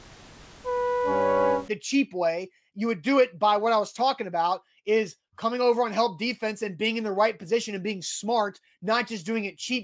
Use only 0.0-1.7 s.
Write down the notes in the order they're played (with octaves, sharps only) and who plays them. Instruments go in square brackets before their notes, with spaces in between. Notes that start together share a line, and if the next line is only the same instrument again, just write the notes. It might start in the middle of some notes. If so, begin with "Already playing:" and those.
[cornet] B4
[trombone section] G2 C#4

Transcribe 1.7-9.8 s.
the cheap way. You would do it by what I was talking about is coming over on help defense and being in the right position and being smart, not just doing it cheap